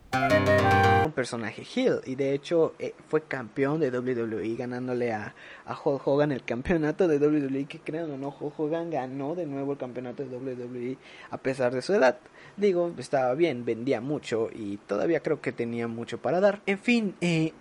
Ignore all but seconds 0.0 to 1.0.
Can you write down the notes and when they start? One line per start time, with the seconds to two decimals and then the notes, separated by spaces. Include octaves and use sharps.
0.13 C3 G5
0.21 F5
0.30 G2 D#5
0.46 G2 D#5
0.58 A#2 G5
0.71 G2
0.83 A#2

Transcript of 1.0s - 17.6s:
un personaje heel y de hecho eh, fue campeón de WWE ganándole a, a Hulk Hogan el campeonato de WWE que crean o no Hulk Hogan ganó de nuevo el campeonato de WWE a pesar de su edad. Digo estaba bien vendía mucho y todavía creo que tenía mucho para dar. En fin eh,